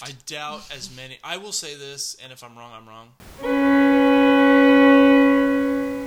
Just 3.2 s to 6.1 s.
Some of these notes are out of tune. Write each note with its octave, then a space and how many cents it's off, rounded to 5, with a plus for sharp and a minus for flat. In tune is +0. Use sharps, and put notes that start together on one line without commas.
C#4 +0 B4 +15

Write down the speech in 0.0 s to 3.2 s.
I doubt as many. I will say this, and if I'm wrong, I'm wrong.